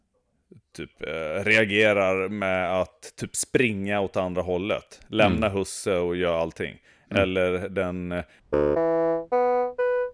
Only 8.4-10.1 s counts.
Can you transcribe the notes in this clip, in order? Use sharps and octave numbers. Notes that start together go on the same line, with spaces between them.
D2
E3
B3
B4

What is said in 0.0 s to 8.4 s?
typ eh, reagerar med att typ springa åt andra hållet. Lämna mm. husse och göra allting. Mm. Eller den,